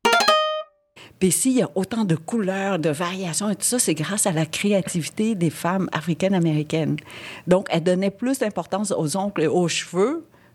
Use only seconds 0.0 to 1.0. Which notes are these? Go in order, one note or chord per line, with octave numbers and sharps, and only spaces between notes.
A#4
F5
G#5
D#5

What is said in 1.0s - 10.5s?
Puis s'il y a autant de couleurs, de variations et tout ça, c'est grâce à la créativité des femmes africaines-américaines. Donc, elles donnaient plus d'importance aux ongles et aux cheveux